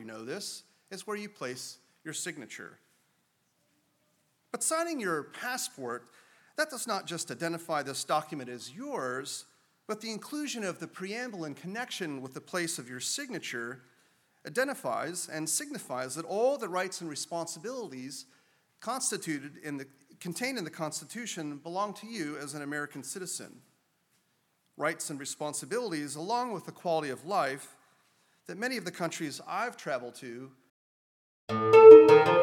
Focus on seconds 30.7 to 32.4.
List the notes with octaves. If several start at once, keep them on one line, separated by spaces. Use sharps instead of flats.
A2
A4
D#4
D#3
F3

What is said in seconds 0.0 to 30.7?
you know this, is where you place your signature. But signing your passport, that does not just identify this document as yours, but the inclusion of the preamble in connection with the place of your signature identifies and signifies that all the rights and responsibilities constituted in the, contained in the Constitution belong to you as an American citizen rights and responsibilities, along with the quality of life that many of the countries I've traveled to